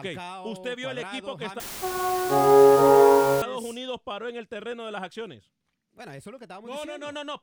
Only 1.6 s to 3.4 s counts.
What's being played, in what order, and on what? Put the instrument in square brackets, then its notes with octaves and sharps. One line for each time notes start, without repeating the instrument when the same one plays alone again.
[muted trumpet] F#4
[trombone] C#3 [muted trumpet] G#4
[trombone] C#3 [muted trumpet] A#4